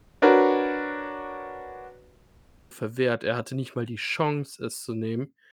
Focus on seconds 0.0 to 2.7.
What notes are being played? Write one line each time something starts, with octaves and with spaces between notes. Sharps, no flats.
D4 F#4 A#4 B4 C#5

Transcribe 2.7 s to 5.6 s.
verwehrt. Er hatte nicht mal die Chance, es zu nehmen.